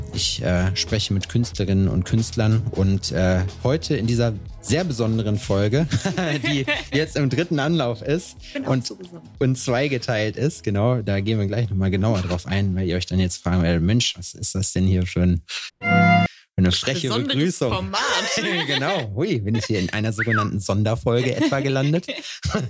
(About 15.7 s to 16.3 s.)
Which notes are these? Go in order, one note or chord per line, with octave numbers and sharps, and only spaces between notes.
G#2 F3 B3 F5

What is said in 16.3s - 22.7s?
eine freche Besonderes Begrüßung. Format. genau. Hui, bin ich hier in einer sogenannten Sonderfolge etwa gelandet?